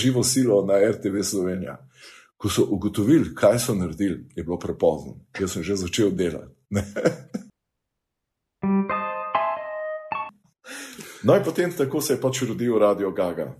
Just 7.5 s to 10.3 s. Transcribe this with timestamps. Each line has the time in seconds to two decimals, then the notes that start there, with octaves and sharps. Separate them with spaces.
8.63 G3
8.90 C5 D#5 A5 D#6
9.35 E5 G#5 A5 C6
9.57 D#5
10.12 A5 C#6